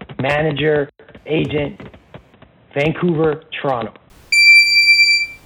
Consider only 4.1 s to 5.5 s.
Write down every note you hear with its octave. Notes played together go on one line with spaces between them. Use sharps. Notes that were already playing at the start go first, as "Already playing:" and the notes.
D7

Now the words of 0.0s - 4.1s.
manager, agent, Vancouver, Toronto,